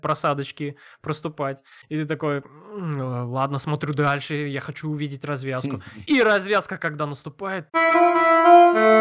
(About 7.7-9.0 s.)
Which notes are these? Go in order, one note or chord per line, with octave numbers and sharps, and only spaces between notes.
E4
E4
F4
E4
F4
A3